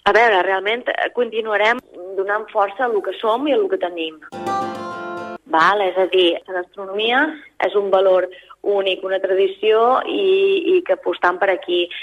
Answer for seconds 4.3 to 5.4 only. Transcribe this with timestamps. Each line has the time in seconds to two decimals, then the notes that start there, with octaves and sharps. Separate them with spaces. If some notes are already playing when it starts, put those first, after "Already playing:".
4.32 G2 F3 A3
4.46 G4
4.61 G2 F3 A3 F4
4.75 F4
4.89 G2 F3 A3
5.17 F3 A3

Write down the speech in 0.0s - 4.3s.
A veure, realment eh, continuarem donant força a el que som i a el que tenim.